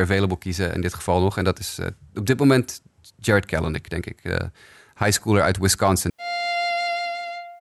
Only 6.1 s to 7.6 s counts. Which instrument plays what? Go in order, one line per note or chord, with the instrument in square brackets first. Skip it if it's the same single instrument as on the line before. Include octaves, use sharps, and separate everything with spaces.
[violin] F5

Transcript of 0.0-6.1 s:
available kiezen in dit geval nog. En dat is op dit moment Jared Kalanick, denk ik. High schooler uit Wisconsin.